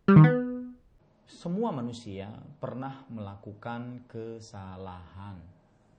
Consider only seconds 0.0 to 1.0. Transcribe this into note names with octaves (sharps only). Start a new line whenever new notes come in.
G3
D#3
B3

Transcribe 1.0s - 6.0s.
semua manusia pernah melakukan kesalahan.